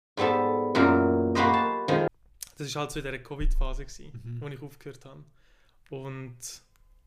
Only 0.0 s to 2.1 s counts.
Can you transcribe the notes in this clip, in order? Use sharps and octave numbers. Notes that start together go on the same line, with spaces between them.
G#2 G3 B3 A4 A5
F#2 A#2 E3 A#4
A#3 F#4 G4 B4 C5 D#5
A5
D#3 F3 G#3